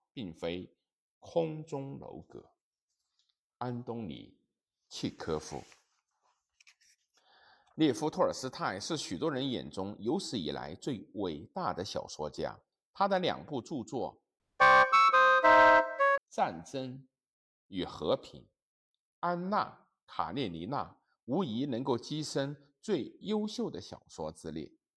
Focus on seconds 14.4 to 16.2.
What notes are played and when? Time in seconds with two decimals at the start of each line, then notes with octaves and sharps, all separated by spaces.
14.60 C5 D5 G5 C#6
14.93 C#6 E6
15.13 C5 D#6
15.44 D#4 C5 E5
15.99 C#5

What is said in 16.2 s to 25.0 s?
《战争与和平》《安娜·卡列尼娜》无疑能够跻身最优秀的小说之列。